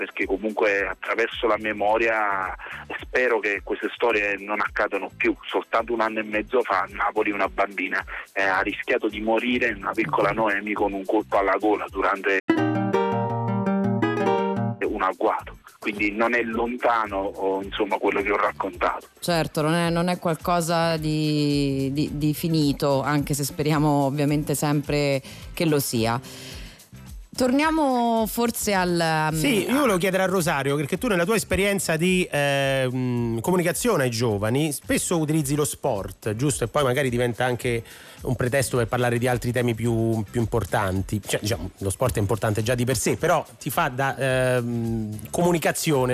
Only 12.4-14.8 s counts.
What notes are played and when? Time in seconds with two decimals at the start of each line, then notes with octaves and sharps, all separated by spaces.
12.50 E4
12.57 A#2 D#4 G4
12.75 G3
12.93 G3 G4 A#4
13.12 A#2
13.30 A#2
13.48 G3
13.66 G3
13.84 A#2
14.02 A#2 E4 G#4
14.17 G3 G#4
14.26 G4 A#4
14.38 G3
14.56 A#2